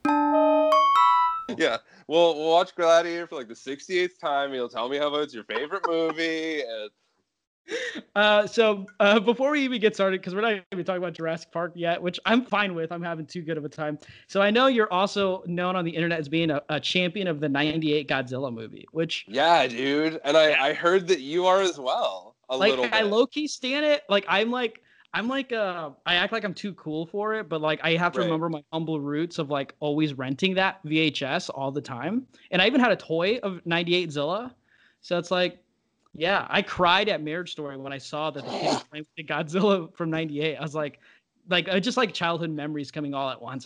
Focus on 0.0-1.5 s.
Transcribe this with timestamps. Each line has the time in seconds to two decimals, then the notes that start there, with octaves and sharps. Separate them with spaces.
0.05 D4 A5
0.32 D#5
0.72 C#6
0.96 B5 E6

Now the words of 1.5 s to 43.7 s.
Yeah, we'll we'll watch Gladiator for like the 68th time. You'll tell me how it's your favorite movie. And... Uh, so uh, before we even get started, because we're not even talking about Jurassic Park yet, which I'm fine with. I'm having too good of a time. So I know you're also known on the internet as being a, a champion of the '98 Godzilla movie, which yeah, dude. And I I heard that you are as well. A like little I low key stand it. Like I'm like I'm like uh I act like I'm too cool for it, but like I have to Right. remember my humble roots of like always renting that VHS all the time. And I even had a toy of 98 Zilla. So it's like yeah, I cried at Marriage Story when I saw that the kid was playing with Godzilla from 98. I was like like uh, just like childhood memories coming all at once.